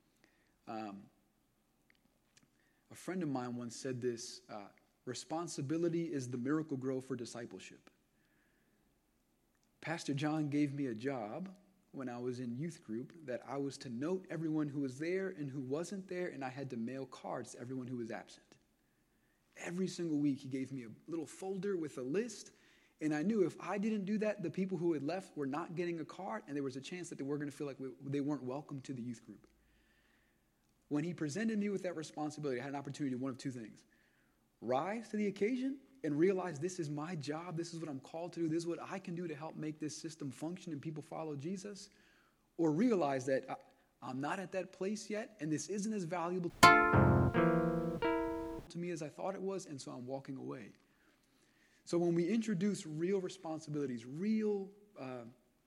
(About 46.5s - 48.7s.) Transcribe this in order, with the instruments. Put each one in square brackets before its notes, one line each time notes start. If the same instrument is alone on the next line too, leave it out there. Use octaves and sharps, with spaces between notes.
[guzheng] F4 A4
[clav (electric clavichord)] C2 F2 G#2
E3 F3 A#3
E4 A#4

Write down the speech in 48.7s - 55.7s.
to me as I thought it was, and so I'm walking away. So when we introduce real responsibilities, real uh,